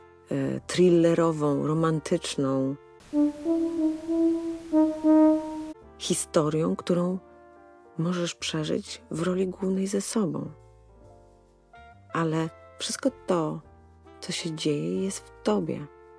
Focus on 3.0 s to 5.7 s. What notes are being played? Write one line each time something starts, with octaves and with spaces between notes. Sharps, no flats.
D4
E4
D#4
E4
D#4
D#4